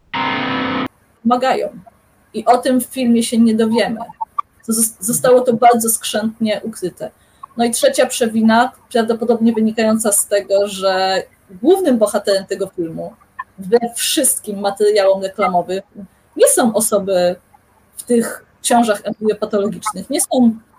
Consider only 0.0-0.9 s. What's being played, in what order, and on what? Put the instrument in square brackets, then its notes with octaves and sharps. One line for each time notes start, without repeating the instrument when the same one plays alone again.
[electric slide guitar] G2 B3 C4 C5 A#5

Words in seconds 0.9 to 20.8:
pomagają. I o tym w filmie się nie dowiemy. Zostało to bardzo skrzętnie ukryte. No i trzecia przewina, prawdopodobnie wynikająca z tego, że głównym bohaterem tego filmu, we wszystkim materiałom reklamowym, nie są osoby w tych ciążach embryopatologicznych, nie są